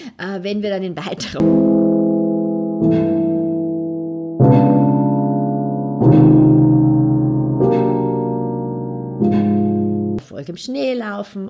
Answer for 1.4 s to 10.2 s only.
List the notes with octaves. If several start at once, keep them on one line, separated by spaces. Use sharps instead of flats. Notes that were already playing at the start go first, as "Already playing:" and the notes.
Already playing: E3 G#3 C4
G2 E3 A3
C#3 F3 G#3 B3 D4
C#2 C3 D#3
F#3 A#3 D4 G4
G#2 F3 G#3